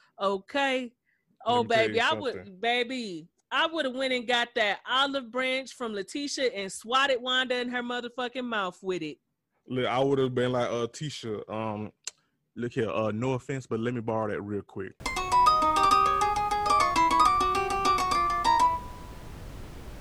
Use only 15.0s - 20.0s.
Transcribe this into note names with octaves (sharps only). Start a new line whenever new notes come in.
C6
F#4 C#6
F#4 B5
D#5 D#6
D#4
G4 D#6
D6
G4 D#6
C#5
G#4
G#4
G#4
D#5 D6
F4 C#6
E4 C6
E4 C#6
D#6
F#4 D6
F#4
G4
G4
F#4 D6
F#4 C#6
F4 D6
F4
E4 A#5
E4 B5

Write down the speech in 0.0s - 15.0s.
okay oh Let me tell baby i would baby i would have went and got that olive branch from letitia and swatted wanda in her motherfucking mouth with it Look, I would have been like, uh, Tisha, um, look here, uh, no offense, but let me borrow that real quick.